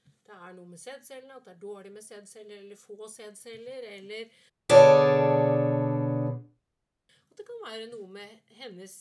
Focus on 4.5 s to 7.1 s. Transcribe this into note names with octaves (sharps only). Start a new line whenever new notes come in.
B2 D3 G#4 C#5 D5 A5